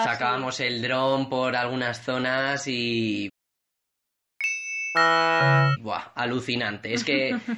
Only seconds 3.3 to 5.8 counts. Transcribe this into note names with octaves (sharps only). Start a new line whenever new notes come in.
C#7 E7
E3 E6 F6 A#6
C#3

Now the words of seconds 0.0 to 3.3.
sí. Sacábamos el dron por algunas zonas y.